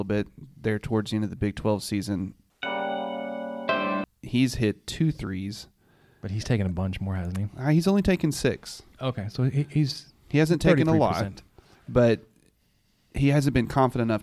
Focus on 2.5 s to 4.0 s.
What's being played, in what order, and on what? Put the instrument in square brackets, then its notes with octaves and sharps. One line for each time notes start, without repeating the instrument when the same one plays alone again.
[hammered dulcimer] C#3 G3 A#3 [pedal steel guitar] F#5
[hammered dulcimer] A2 [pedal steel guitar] G3 D4 G4 [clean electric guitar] C5 [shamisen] E5